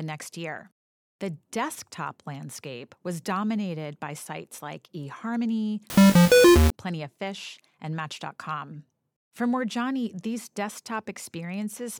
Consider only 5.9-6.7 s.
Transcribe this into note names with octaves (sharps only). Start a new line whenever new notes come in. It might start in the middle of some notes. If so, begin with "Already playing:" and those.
G3
F3
B4
F4
D#2